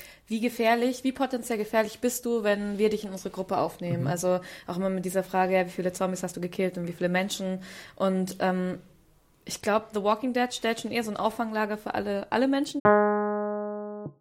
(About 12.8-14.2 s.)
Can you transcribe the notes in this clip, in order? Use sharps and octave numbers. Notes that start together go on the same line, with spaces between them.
G#3